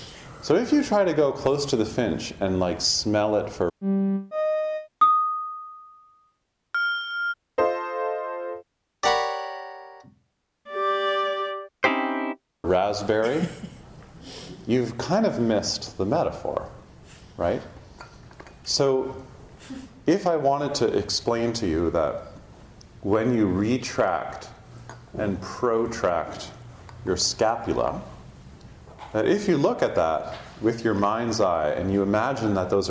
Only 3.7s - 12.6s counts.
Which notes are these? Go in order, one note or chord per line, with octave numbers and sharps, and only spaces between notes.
G3
D#5
D#6
F6
F4 A4 C5 D#5
G4 A#4 C#5 D5 F#5 B5
G4 D5
C4 C#4 D#4 E4 G4 C5